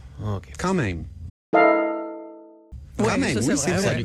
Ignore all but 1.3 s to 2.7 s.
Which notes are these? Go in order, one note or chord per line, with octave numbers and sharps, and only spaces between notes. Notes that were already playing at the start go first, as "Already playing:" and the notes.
E4 A4 D#5 F5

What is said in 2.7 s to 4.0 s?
Oui, ça, c'est vrai, vrai.